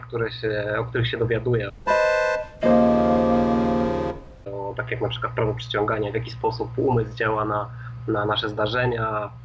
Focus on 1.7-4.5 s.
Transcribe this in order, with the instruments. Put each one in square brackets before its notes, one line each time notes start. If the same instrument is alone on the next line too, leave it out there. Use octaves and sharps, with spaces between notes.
[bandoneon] B4 C5 A5 [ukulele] D#5 B5
[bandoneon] D#2 C#3 F3 [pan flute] A#3 [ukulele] C5 D#5